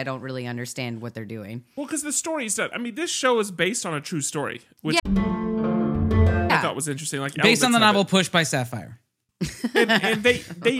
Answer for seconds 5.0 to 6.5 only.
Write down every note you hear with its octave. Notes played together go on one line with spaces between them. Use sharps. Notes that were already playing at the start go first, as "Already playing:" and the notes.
G3
F3 A3
D#3
F3
D3
F2
F2 A3
F3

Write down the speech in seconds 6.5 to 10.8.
I thought was interesting. Like Based on the novel it. Push by Sapphire. and, and they they